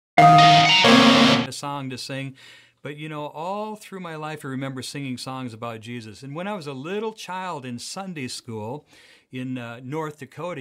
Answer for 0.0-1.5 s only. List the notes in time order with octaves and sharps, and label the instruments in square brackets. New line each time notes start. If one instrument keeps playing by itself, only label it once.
[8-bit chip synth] D#3 [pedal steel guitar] F5 D#6
[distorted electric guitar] C#4 D#4
F#5 A#5
[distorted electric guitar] D2 B2 [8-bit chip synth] A#3 C4 [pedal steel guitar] C#5